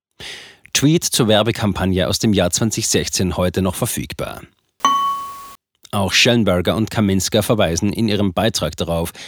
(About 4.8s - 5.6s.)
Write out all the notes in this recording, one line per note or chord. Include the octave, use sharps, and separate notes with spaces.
C#6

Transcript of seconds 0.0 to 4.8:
Tweet zur Werbekampagne aus dem Jahr 2016 heute noch verfügbar.